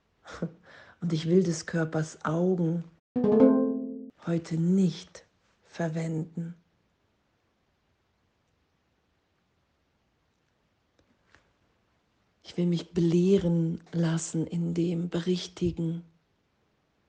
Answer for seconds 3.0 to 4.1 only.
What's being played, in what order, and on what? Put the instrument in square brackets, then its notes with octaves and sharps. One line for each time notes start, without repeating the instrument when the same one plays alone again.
[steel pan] B3
G#3
A3
C4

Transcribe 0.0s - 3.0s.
Und ich will des Körpers Augen